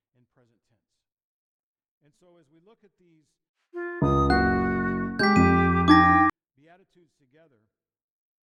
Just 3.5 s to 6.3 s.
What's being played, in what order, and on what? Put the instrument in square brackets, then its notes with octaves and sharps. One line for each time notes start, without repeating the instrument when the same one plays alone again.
[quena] F4
[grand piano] C#2 [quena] D#6
[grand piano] F#1 [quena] F#4 [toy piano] F#5 [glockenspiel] F#6
[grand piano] G#3 [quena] G4 [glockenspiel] G6 B6
[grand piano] F2 [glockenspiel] D#7
[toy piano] D4 D#4 [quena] G5 [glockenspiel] D6 G#6 A#6